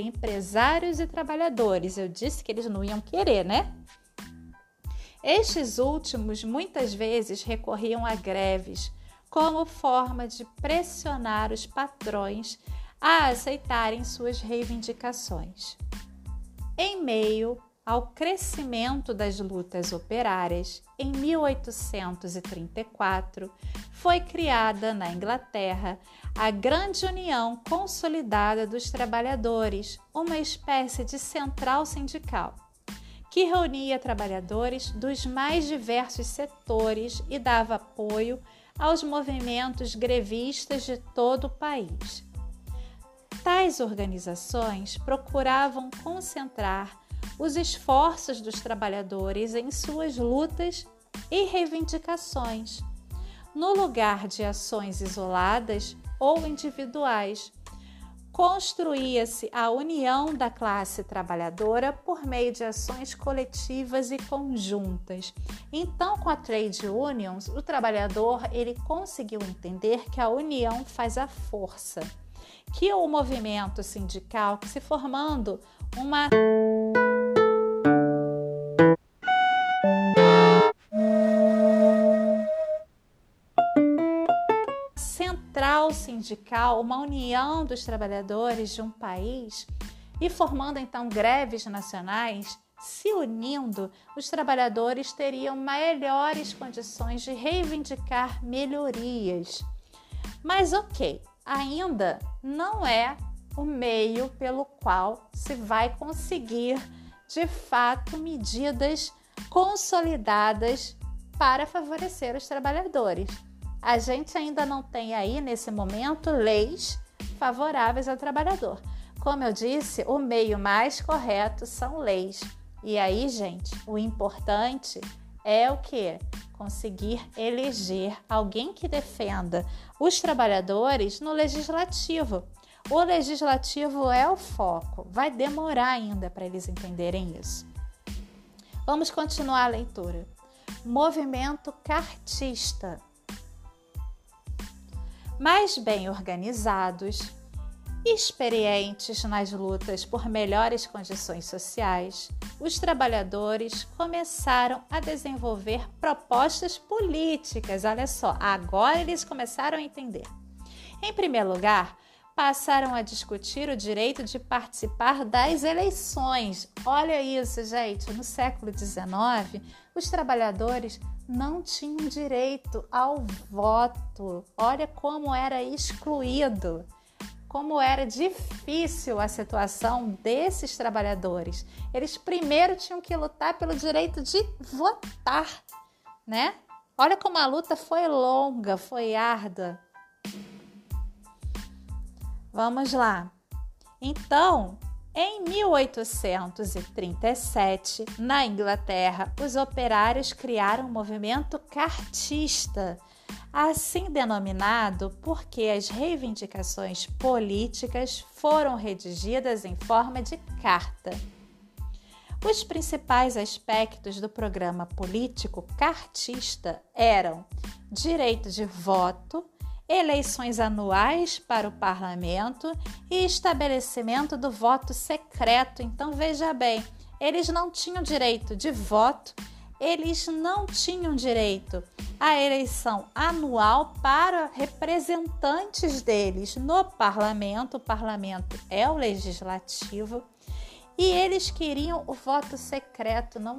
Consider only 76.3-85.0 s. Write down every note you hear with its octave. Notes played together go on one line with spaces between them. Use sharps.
A3
B4
A4
D3
E3
F#5
G3 A5
G#2 F3 A4
A3 D#5
F5
D4
E4
F5
A4
C#5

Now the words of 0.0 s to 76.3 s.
empresários e trabalhadores. Eu disse que eles não iam querer, né? Estes últimos muitas vezes recorriam a greves como forma de pressionar os patrões a aceitarem suas reivindicações. Em meio ao crescimento das lutas operárias, em 1834 foi criada na Inglaterra a Grande União Consolidada dos Trabalhadores, uma espécie de central sindical que reunia trabalhadores dos mais diversos setores e dava apoio aos movimentos grevistas de todo o país. Tais organizações procuravam concentrar os esforços dos trabalhadores em suas lutas e reivindicações, no lugar de ações isoladas ou individuais. Construía-se a união da classe trabalhadora por meio de ações coletivas e conjuntas. Então, com a trade unions, o trabalhador ele conseguiu entender que a união faz a força, que o movimento sindical, que se formando uma